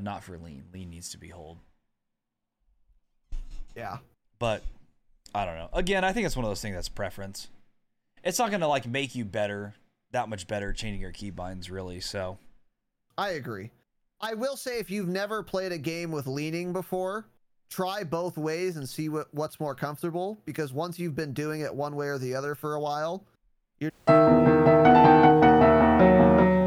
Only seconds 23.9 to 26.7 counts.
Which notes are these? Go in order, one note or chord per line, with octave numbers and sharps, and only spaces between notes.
D#3 E5
E2
D#3
D#3 E5
E2 F#5
A5
D#3 G5
D#3 F#5
D#2 F#5
D#2 E5
D#2
F#3
D#2
F#3